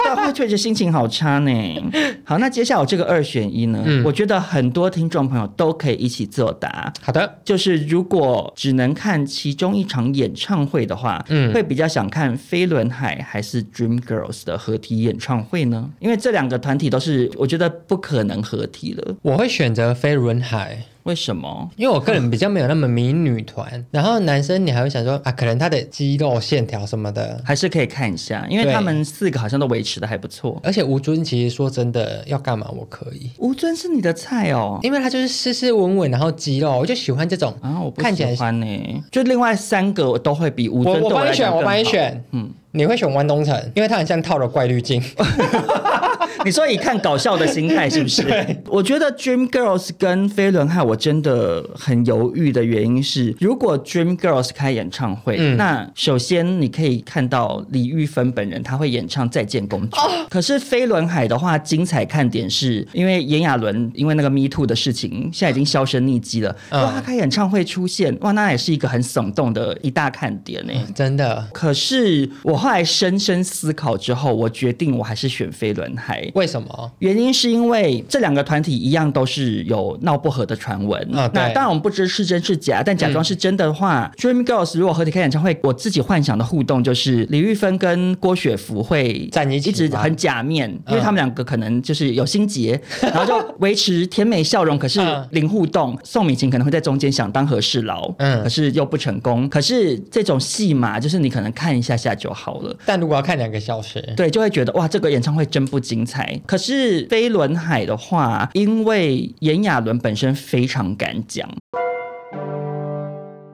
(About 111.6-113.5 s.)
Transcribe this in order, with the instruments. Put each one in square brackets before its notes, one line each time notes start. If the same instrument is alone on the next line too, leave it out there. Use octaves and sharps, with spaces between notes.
[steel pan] B4 F5
[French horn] D3 [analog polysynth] G3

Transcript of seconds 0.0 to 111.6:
对，会觉得心情好差呢。好，那接下来我这个二选一呢？嗯，我觉得很多听众朋友都可以一起作答。好的，就是如果只能看其中一场演唱会的话，嗯，会比较想看飞轮海还是 Dream Girls 的合体演唱会呢？因为这两个团体都是我觉得不可能合体了，我会选择飞轮海。为什么？因为我个人比较没有那么迷女团，然后男生你还会想说啊，可能他的肌肉线条什么的还是可以看一下，因为他们四个好像都维持的还不错。而且吴尊其实说真的要干嘛我可以，吴尊是你的菜哦，因为他就是斯斯文文，然后肌肉，我就喜欢这种啊，我不喜欢呢、欸。就另外三个我都会比吴尊，我帮你选，我帮你选，嗯。你会选汪东城，因为他很像套了怪滤镜。你说以看搞笑的心态是不是？我觉得 Dream Girls 跟飞轮海，我真的很犹豫的原因是，如果 Dream Girls 开演唱会，嗯、那首先你可以看到李玉芬本人，她会演唱《再见公主》哦。可是飞轮海的话，精彩看点是因为炎亚纶因为那个 Me Too 的事情，现在已经销声匿迹了。哇、嗯，他开演唱会出现，哇，那也是一个很耸动的一大看点呢、欸嗯。真的。可是我后来深深思考之后，我决定我还是选飞轮海。为什么？原因是因为这两个团体一样都是有闹不和的传闻。哦、那当然我们不知是真是假，但假装是真的话、嗯、，Dream Girls 如果合体开演唱会，我自己幻想的互动就是李玉芬跟郭雪芙会在一起，一直很假面，因为他们两个可能就是有心结，嗯、 然后就维持甜美笑容，可是 零互动。嗯、宋敏琴可能会在中间想当和事佬，嗯，可是又不成功。可是这种戏码就是你可能看一下下就好了，但如果要看两个小时，对，就会觉得哇，这个演唱会真不精彩。可是飞轮海的话，因为炎亚纶本身非常敢讲。